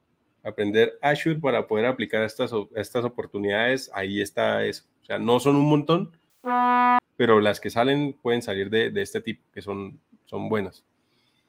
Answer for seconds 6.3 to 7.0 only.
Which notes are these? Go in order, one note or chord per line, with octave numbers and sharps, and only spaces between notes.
B3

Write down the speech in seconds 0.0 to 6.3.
Aprender Azure para poder aplicar estas, estas oportunidades, ahí está eso. O sea, no son un montón,